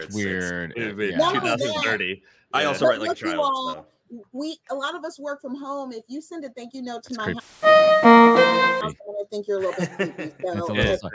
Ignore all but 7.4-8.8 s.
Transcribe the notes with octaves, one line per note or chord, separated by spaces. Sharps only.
D#5
A#3
C5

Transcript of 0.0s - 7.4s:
It's, it's weird. It's, it's, yeah. 2030. I also write like a child. So we a lot of us work from home. If you send a thank you note to my creepy.